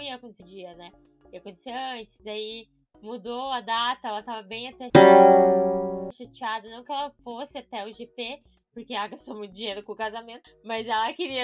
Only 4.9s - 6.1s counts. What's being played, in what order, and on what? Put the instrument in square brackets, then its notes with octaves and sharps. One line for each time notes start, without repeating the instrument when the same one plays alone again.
[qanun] F#3 G3 C#4 G4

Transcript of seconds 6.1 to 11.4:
chateada, não que ela fosse até o GP, porque ela gastou muito dinheiro com o casamento, mas ela queria